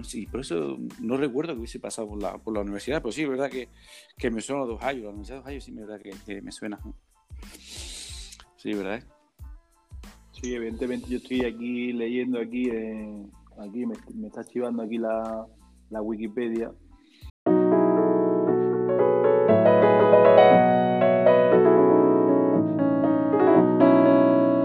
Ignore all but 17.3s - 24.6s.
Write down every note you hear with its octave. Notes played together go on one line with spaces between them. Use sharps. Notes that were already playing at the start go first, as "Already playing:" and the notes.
B2 F#3 D#4 F#4
E4 G#4
F#4 A4
B2 F#3 F#4 A4
F#4 A4
C#5
G#4 B4
A4 C#5
A2 F#3 C#5 E5
B4 D#5
G#4 B4
G#4 B4
B4 D#5
C#5 E5
D#5 F#5
B2 F#3
C#5 E5
B4 D#5
B2 F#3 F#4 A4
E4 G#4
C#4 E4
D#4
C#4
C#4
A2 E3 D#4
C#4
D#4
G#4
F#4
E4
B2 F#3 D#4
C#4 E4
C#4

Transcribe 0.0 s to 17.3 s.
Sí, por eso no recuerdo que hubiese pasado por la, por la universidad, pero sí, es verdad que, que me suena los Ohio, la Universidad de Ohio sí, es verdad que, me suena. Sí, ¿verdad? Sí, evidentemente yo estoy aquí leyendo aquí, eh, aquí me, está chivando aquí la, la Wikipedia